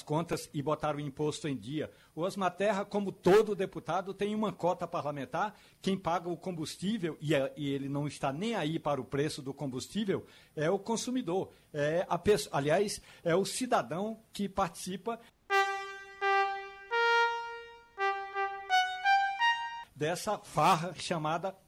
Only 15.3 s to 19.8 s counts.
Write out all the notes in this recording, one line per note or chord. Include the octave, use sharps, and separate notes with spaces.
G4
G4
A#4
G4
G4
F#5
G5
A#5